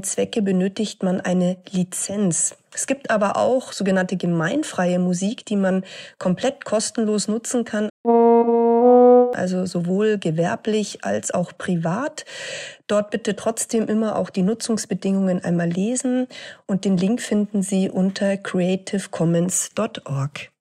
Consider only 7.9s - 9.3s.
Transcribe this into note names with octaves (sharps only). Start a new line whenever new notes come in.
A#3
A#3
B3